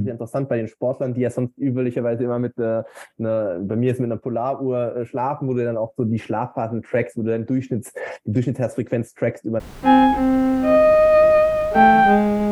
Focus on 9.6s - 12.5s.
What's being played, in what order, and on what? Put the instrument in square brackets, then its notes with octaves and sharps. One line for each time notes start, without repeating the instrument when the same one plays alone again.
[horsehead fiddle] C4 G#5
C4
D#5
A3 G5
G#3